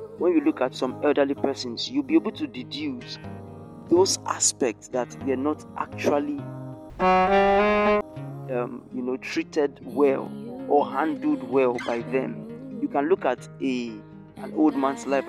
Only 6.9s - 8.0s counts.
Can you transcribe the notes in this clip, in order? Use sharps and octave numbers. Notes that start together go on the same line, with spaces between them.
F#3
G3
G#3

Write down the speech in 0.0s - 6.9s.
when you look at some elderly persons, you'll be able to deduce those aspects that they're not actually,